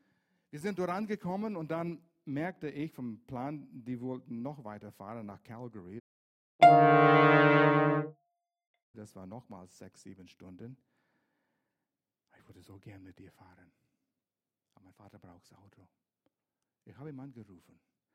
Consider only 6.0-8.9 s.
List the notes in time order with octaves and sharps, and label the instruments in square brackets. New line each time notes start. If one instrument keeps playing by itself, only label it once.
[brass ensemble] D3 D#3 [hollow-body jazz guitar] F5